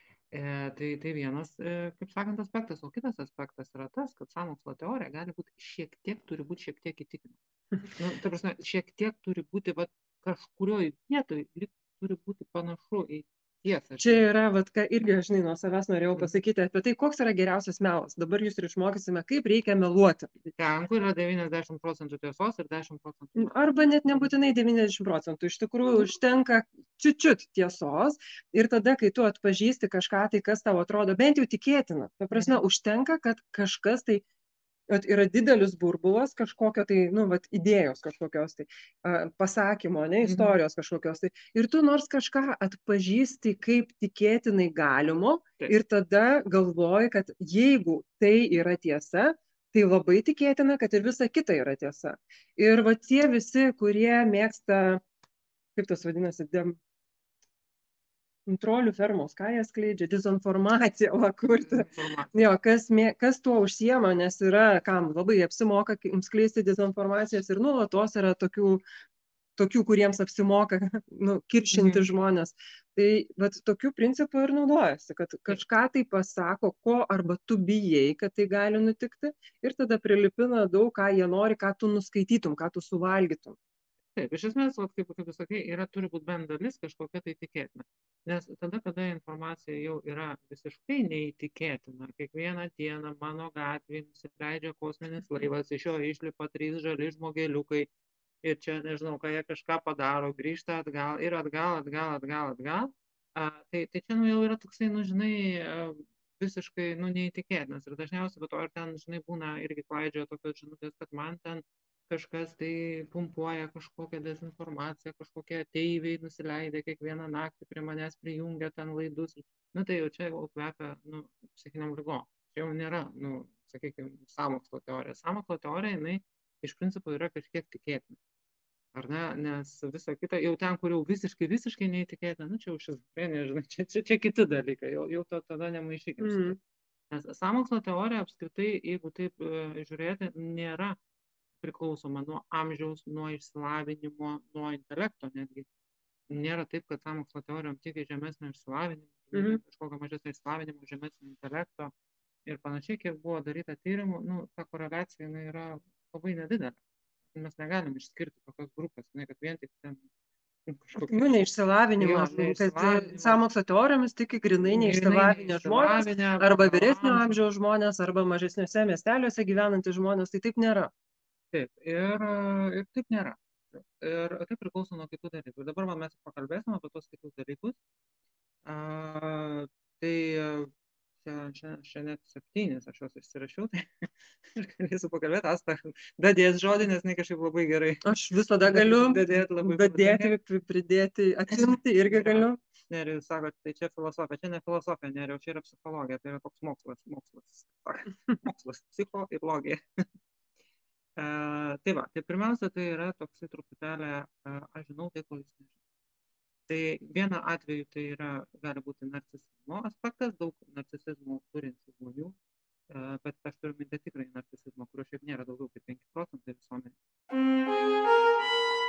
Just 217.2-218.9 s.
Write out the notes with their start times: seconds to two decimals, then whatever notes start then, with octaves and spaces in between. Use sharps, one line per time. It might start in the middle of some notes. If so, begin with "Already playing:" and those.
217.31 C4
217.69 G#4
218.07 A#4
218.41 B5